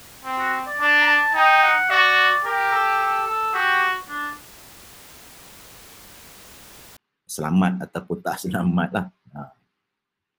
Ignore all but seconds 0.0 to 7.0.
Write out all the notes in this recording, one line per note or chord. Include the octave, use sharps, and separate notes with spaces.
C4
F#4
D5
D4 A5
A#5
A5
D#4 G5
F#5
F#4 D5
G4 A#4
A4
A4
A4
F#4 G4
D4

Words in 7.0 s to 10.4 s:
selamat ataupun tak selamat lah. Uh,